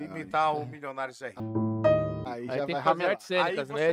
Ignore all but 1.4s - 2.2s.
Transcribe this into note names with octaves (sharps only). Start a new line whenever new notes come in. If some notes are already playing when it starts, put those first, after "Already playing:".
Already playing: A2
A2
D#2 D#5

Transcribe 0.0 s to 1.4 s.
imitar o Milionários é Rico?